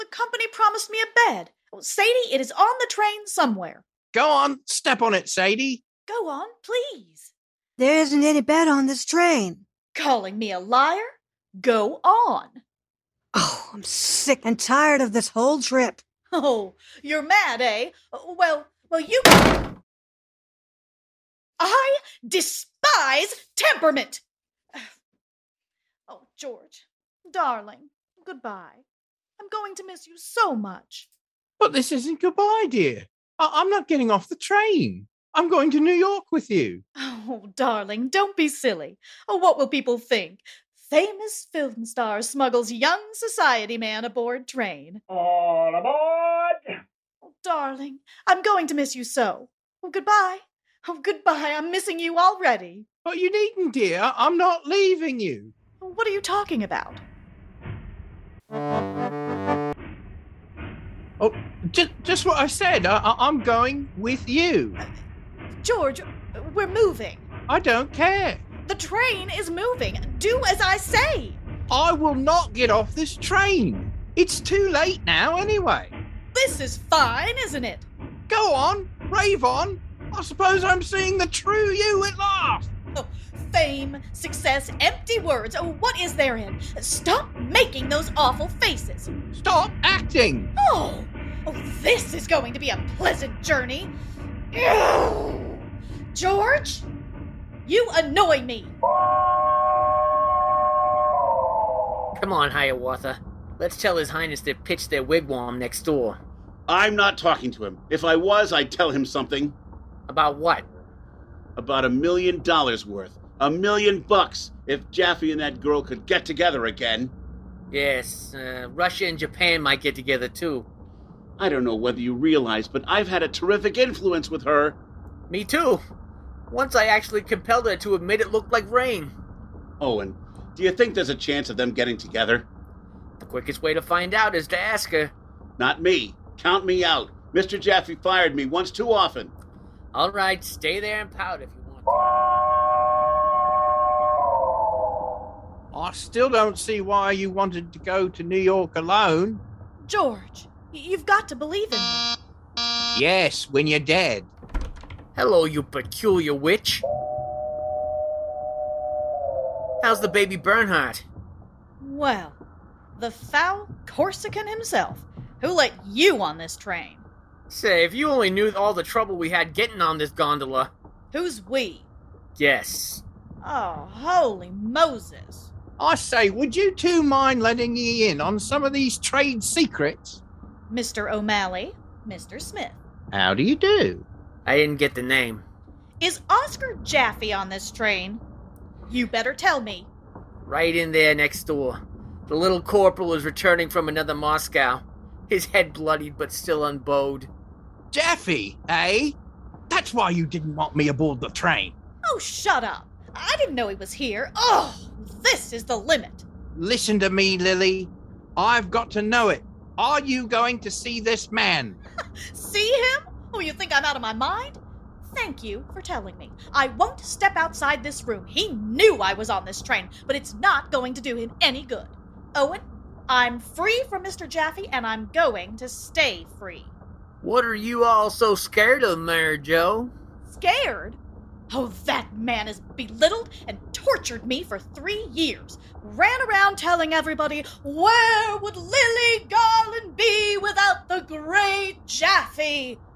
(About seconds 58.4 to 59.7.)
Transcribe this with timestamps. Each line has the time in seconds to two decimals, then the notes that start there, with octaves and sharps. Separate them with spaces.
58.51 D3 A3
58.70 G2 A3
58.90 D3
58.98 G3 B3
59.08 D3
59.27 G2 G3 B3
59.47 D3 B3 D4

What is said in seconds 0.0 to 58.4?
The company promised me a bed. Oh, Sadie, it is on the train somewhere. Go on, step on it, Sadie. Go on, please. There isn't any bed on this train. Calling me a liar? Go on. Oh, I'm sick and tired of this whole trip. Oh, you're mad, eh? Well, well, you. I despise temperament. Oh, George, darling, goodbye. I'm going to miss you so much. But this isn't goodbye, dear. I- I'm not getting off the train. I'm going to New York with you. Oh, darling, don't be silly. Oh, what will people think? Famous film star smuggles young society man aboard train. All aboard! Oh, darling, I'm going to miss you so. Oh, goodbye. Oh, goodbye. I'm missing you already. But you needn't, dear. I'm not leaving you. Oh, what are you talking about?